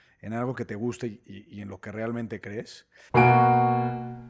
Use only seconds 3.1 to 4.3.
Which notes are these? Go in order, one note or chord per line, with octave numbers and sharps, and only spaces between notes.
B2 A#3 F#4 G#5 D7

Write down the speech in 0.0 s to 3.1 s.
en algo que te guste y, y- y en lo que realmente crees,